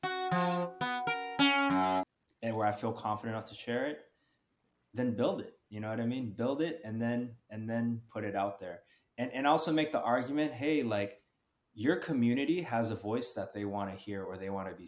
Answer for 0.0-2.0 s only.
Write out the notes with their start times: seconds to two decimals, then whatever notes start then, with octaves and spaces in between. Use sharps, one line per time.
0.03 F#4
0.31 F3
0.81 B3
1.07 A#4
1.39 C#4
1.70 F#2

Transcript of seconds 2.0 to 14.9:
and where I feel confident enough to share it, then build it. You know what I mean? Build it and then and then put it out there. And and also make the argument, hey, like your community has a voice that they want to hear or they want to be